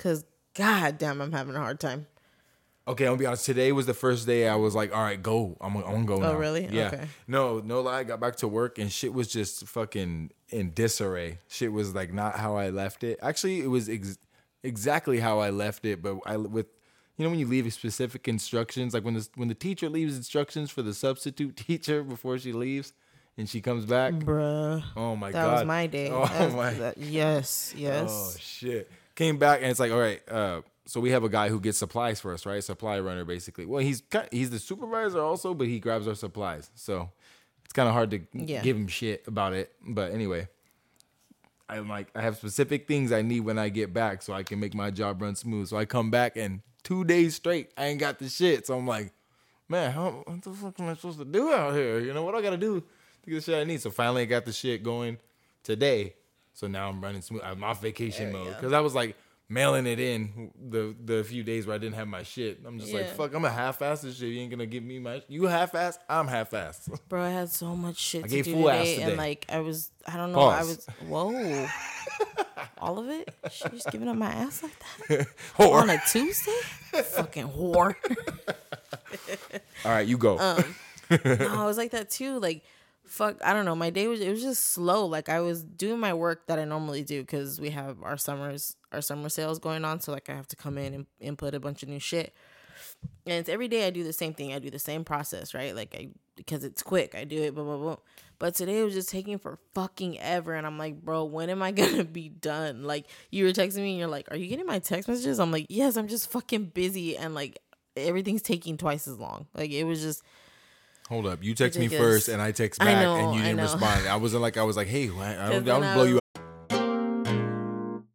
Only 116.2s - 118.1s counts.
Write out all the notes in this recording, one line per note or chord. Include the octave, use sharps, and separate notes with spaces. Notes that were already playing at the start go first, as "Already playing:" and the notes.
E2
A#3 C4 G4
A#2 G#3 D4